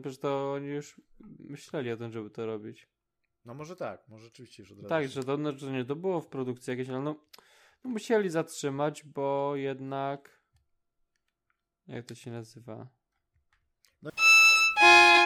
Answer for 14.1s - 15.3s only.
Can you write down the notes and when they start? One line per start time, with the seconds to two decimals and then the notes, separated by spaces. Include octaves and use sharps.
14.20 E6
14.78 F4 G#5